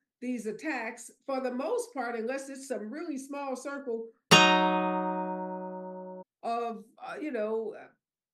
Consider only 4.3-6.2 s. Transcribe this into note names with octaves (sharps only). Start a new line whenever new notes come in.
F#3 D#4 A#5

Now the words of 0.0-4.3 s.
these attacks, for the most part, unless it's some really small circle